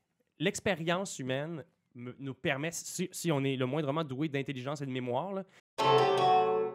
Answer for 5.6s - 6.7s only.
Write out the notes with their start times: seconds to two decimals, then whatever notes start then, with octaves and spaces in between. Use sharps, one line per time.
5.78 C3 F#3 A3 A4
5.98 G4
6.18 F#4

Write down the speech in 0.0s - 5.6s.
L'expérience humaine nous permet, si, si on est le moindrement doué d'intelligence et de mémoire, là,